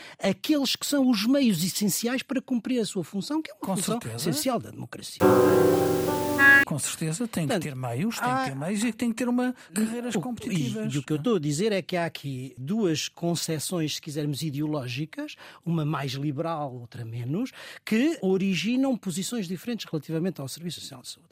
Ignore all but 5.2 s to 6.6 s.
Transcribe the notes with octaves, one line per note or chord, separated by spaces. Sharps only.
G2 B2 C4
D#3 E3
G5
D4
C#4